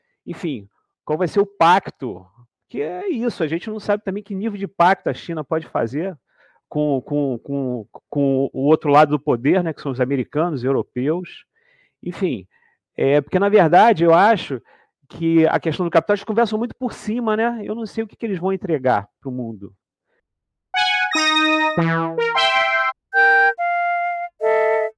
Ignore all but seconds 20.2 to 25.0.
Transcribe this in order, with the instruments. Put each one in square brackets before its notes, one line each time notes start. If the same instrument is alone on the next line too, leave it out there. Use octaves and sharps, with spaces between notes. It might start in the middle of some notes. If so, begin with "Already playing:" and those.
[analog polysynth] F#5 G#5
D#4 D#6 A#6
E3
A#4
E5 G5 C6
[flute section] A#4 G5 G6
F5
A4 D#5 E5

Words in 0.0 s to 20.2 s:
enfim, qual vai ser o pacto? Que é isso, a gente não sabe também que nível de pacto a China pode fazer com, com, com, com o outro lado do poder, né, que são os americanos, europeus. Enfim, é, porque na verdade eu acho que a questão do capital eles conversam muito por cima, né? Eu não sei o que, que eles vão entregar para o mundo.